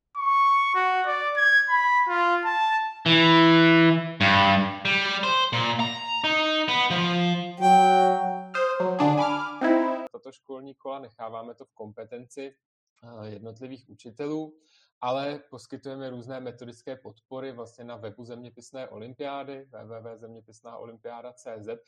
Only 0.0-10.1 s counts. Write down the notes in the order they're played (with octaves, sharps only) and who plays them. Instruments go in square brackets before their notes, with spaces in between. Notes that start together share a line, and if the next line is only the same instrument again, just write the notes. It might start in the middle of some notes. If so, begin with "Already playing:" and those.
[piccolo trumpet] C#6
F#4
D5
G#6
B5
F4
A5
[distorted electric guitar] E3
G2
G3
C5
A#2
A#5
D#4
B3
F3
[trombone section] F#3 [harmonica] G5
[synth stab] C5 D#6 F6
F#3
D3 D4 G#4
G#5 B5 D6 F6
C4 D#4 E4